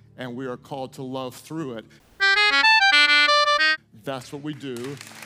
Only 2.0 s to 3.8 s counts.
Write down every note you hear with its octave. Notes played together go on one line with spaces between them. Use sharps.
G4
G#4
C#4
A5
G5
D4
D4
D5
D5
D#4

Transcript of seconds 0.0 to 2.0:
and we are called to love through it.